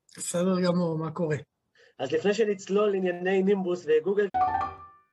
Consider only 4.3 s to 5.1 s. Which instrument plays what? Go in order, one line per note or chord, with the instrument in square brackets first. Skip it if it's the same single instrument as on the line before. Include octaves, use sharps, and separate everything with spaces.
[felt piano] F#5
D6
A5
G5
D6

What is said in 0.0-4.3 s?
בסדר גמור, מה קורה? אז לפני שנצלול לענייני נימבוס וגוגל